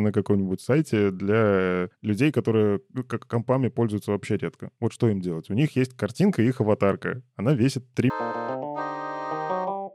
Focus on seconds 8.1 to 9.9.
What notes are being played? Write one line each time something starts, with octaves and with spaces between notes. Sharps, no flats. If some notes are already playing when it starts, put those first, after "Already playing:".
Already playing: D#4 A4 C5
A#2
A#2
C3
D3
D#4 G4 C5 D#5
D#3
F#3
G3